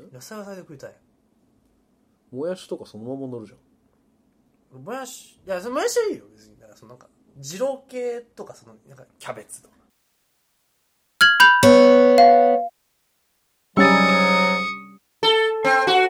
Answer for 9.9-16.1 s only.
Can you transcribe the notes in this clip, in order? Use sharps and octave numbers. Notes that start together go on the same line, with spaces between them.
F6 G#6 F#7
B5 G6 F7
B3 C#5
F5
G#2 F#3 G3 C#4 C#6 D#6 E6 A6
A4
C4
F#4